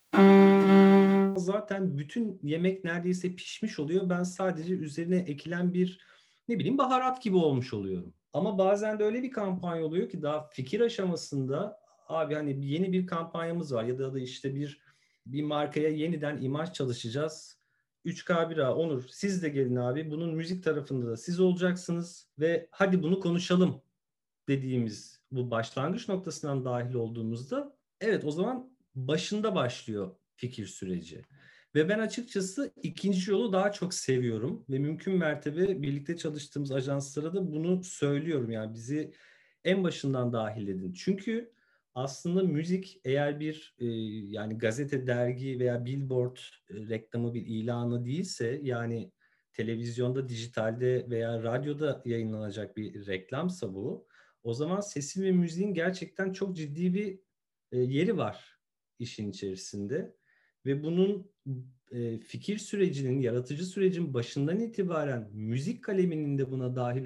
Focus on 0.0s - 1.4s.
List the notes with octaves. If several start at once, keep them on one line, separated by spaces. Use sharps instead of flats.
G3
G3